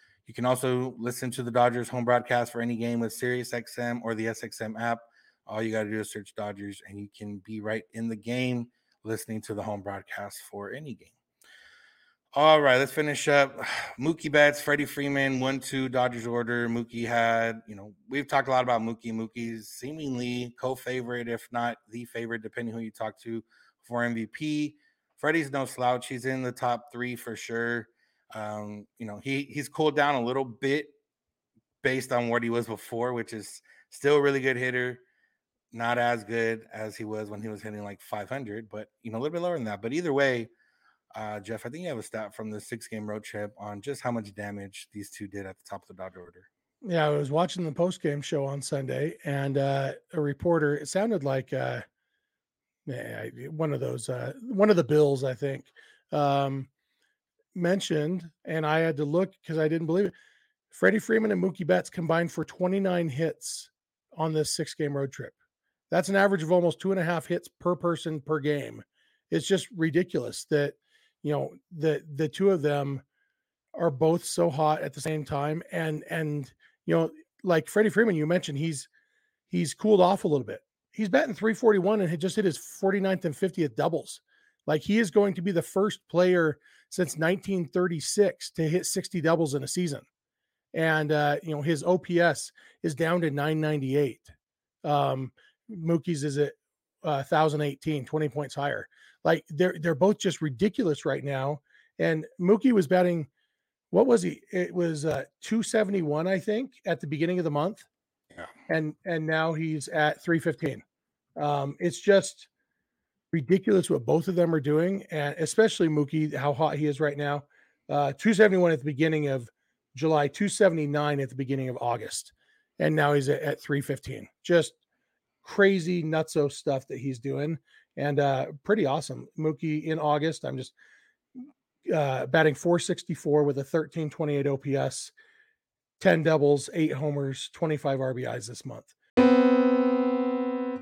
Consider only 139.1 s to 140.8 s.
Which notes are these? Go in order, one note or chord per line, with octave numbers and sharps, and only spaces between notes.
B3 C4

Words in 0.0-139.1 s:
You can also listen to the Dodgers home broadcast for any game with SiriusXM or the SXM app. All you got to do is search Dodgers, and you can be right in the game listening to the home broadcast for any game. All right, let's finish up. Mookie Betts, Freddie Freeman, one two Dodgers order. Mookie had, you know, we've talked a lot about Mookie. Mookie's seemingly co-favorite, if not the favorite, depending who you talk to for MVP. Freddie's no slouch. He's in the top three for sure. Um, you know, he he's cooled down a little bit based on what he was before, which is still a really good hitter. Not as good as he was when he was hitting like 500, but you know, a little bit lower than that. But either way, uh, Jeff, I think you have a stat from the six game road trip on just how much damage these two did at the top of the Dodger order. Yeah, I was watching the post game show on Sunday, and uh, a reporter. It sounded like uh, one of those, uh, one of the Bills, I think, um, mentioned, and I had to look because I didn't believe it. Freddie Freeman and Mookie Betts combined for 29 hits on this six game road trip. That's an average of almost two and a half hits per person per game. It's just ridiculous that you know the the two of them are both so hot at the same time and and you know like Freddie Freeman you mentioned he's he's cooled off a little bit. He's batting 341 and had just hit his 49th and 50th doubles. Like he is going to be the first player since 1936 to hit 60 doubles in a season. And uh, you know, his OPS is down to 998. Um Mookie's is at uh, 1018, 20 points higher. Like they're they're both just ridiculous right now. And Mookie was batting, what was he? It was uh 271, I think, at the beginning of the month. Yeah. And and now he's at 315. Um, it's just ridiculous what both of them are doing, and especially Mookie, how hot he is right now. Uh 271 at the beginning of July, 279 at the beginning of August, and now he's at, at 315. Just crazy nutso stuff that he's doing and uh, pretty awesome. Mookie in August, I'm just uh, batting 464 with a 1328 OPS, 10 doubles, eight homers, 25 RBIs this month,